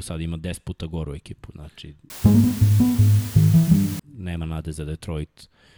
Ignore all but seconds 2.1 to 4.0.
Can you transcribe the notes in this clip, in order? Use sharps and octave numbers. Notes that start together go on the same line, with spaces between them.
G#2 G#3
A#3
B3
G#2
B3
G#2
G#2 D#3
E3
G2 G3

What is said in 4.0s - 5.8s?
nema nade za Detroit,